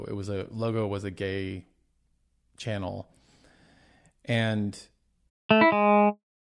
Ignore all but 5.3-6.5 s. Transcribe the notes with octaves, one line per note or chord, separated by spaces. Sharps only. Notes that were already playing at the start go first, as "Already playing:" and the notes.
A3
E4
G#3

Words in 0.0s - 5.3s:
It was a Logo was a gay channel, and